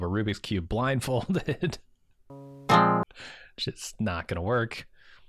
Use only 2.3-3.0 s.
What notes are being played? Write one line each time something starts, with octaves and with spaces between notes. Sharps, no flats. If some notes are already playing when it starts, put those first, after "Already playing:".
Already playing: C#3
A#2 F3 G#3 C4